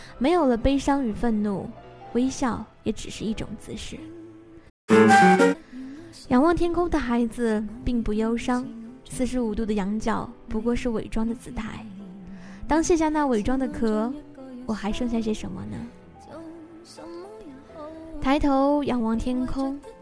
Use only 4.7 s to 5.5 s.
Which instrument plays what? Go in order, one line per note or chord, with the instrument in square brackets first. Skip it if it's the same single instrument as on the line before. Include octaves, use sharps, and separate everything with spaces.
[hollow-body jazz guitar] A2 G#3 [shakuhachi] A4
[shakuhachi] G5
[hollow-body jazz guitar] F#3
[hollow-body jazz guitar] C#4 [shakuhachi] A#4